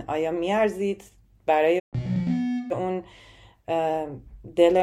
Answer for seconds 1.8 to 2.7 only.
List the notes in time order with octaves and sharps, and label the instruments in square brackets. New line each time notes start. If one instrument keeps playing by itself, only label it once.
[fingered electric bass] B2
F#3
F3
B3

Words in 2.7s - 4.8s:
اون دل